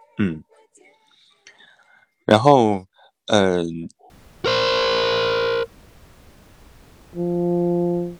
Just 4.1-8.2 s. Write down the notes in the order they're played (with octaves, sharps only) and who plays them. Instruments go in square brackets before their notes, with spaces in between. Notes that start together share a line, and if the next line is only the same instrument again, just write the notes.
[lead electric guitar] A#4 C5
[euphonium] F3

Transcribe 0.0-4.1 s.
嗯，然后，嗯，